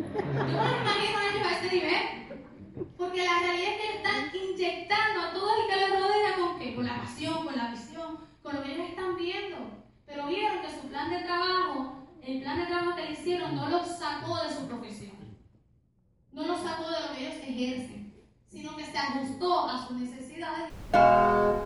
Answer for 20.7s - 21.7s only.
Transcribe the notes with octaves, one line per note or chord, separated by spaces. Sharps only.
B2 G#3 F#4 F5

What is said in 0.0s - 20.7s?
yo me imagino a ellos a ese nivel. Porque la realidad es que están inyectando a todo el que les rodea con qué? Con la pasión, con la visión, con lo que ellos están viendo. Pero vieron que su plan de trabajo, el plan de trabajo que le hicieron, no los sacó de su profesión. No los sacó de lo que ellos ejercen, sino que se ajustó a sus necesidades